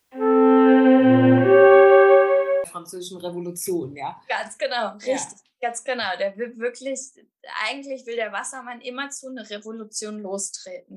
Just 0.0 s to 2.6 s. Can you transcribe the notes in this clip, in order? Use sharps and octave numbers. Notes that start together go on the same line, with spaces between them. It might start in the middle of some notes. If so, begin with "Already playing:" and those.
C4 A4
A#2
G4 C#5